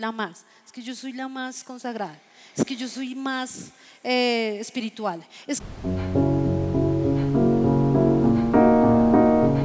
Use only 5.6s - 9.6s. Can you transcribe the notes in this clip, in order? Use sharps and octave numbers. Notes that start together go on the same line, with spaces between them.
F#2
C#3 F#3 C#4 E4
F#2
C#3 F#3 C#4 E4
C#3
F#3 A#3 E4
C#3
F#3 A#3 E4
A#2
A#3 D#4 F#4
A#2
A#3 D#4 F#4
C#3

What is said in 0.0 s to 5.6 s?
la más? Es que yo soy la más consagrada, es que yo soy más eh, espiritual, es